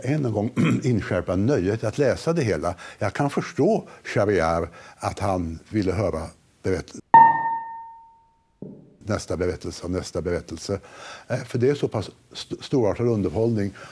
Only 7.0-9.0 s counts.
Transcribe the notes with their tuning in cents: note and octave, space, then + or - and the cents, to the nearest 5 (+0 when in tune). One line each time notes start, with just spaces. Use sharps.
A#5 -40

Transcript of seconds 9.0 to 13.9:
nästa berättelse och nästa berättelse. Eh, för det är så pass st storartad underhållning.